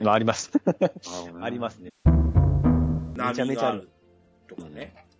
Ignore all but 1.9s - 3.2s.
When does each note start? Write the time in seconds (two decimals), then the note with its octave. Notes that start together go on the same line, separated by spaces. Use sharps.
2.06 D2 E3 B3
2.35 A#1 F2 C#3
2.63 D1 D#2 B3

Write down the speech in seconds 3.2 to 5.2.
めちゃめちゃある。波があるとかね。